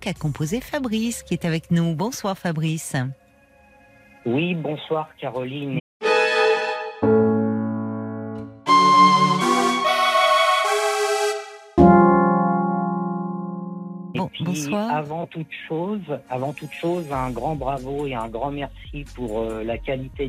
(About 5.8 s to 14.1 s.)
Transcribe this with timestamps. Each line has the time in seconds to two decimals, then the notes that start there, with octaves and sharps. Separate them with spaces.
6.02 A4 B4 D#5 G#5 A5
7.02 A2 C#4 A4
8.67 D3 F#3 C6
9.40 B3 F4 G4 C#6
9.84 D#5 E5 F#5
10.64 G#4 E5 G5
11.78 F3 G3 C#4 F4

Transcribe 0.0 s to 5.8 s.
qu'a composé Fabrice qui est avec nous. Bonsoir Fabrice. Oui, bonsoir Caroline.